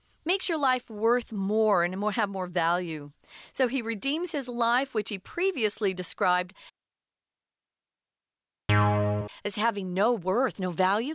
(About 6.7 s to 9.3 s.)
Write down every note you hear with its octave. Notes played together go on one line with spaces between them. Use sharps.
G#2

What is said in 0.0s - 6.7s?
makes your life worth more and more have more value. So he redeems his life, which he previously described